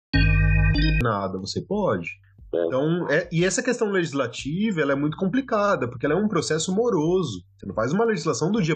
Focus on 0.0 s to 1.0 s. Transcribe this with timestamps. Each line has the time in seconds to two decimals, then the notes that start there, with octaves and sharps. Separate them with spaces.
0.14 G#1 G2 D#3 C#4
0.74 G#1 D4
0.78 D#3 D#4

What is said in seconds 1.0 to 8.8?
nada, você pode. É. Então, é, e essa questão legislativa ela é muito complicada, porque ela é um processo moroso. Você não faz uma legislação do dia